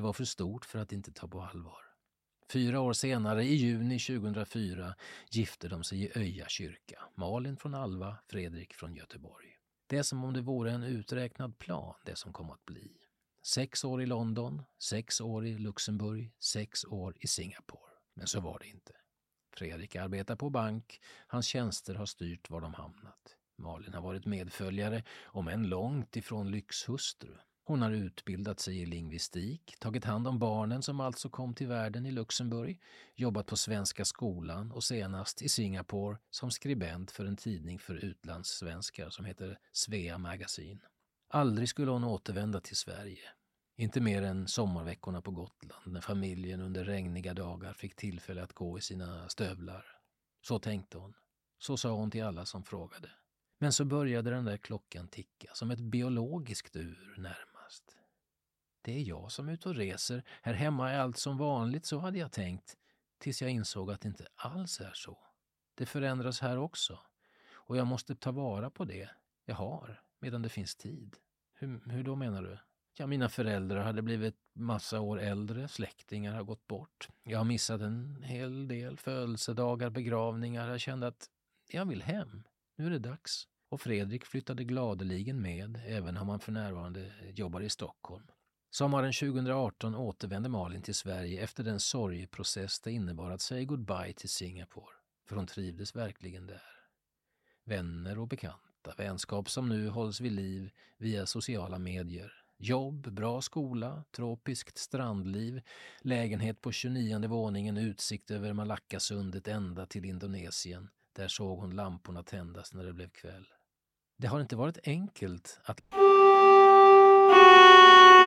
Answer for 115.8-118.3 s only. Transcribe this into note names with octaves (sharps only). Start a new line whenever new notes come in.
G4
F#4